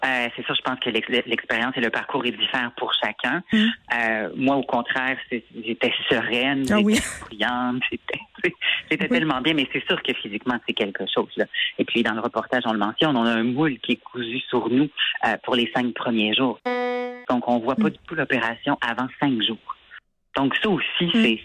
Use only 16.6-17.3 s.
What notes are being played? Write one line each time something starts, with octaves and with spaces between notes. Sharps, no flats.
B3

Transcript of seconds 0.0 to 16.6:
Euh, c'est sûr, je pense que l'expérience et le parcours est différent pour chacun. Mmh. Euh, moi, au contraire, j'étais sereine, ah j'étais brillante, j'étais tellement bien, mais c'est sûr que physiquement, c'est quelque chose. Là. Et puis, dans le reportage, on le mentionne, on a un moule qui est cousu sur nous euh, pour les cinq premiers jours.